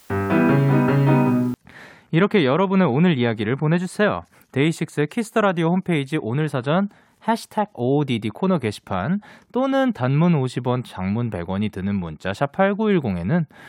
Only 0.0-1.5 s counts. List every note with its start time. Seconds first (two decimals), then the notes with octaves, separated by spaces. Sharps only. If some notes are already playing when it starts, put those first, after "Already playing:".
0.10 G2
0.30 E3 G3 B3 E4
0.49 C#3
0.69 G3 B3 D#4
0.88 C#3
1.07 G3 B3 D#4
1.26 B2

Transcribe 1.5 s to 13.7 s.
이렇게 여러분의 오늘 이야기를 보내주세요. 데이식스의 키스 더 라디오 홈페이지 오늘 사전 해시태그 OODD 코너 게시판 또는 단문 50원, 장문 100원이 드는 문자 샵 8910에는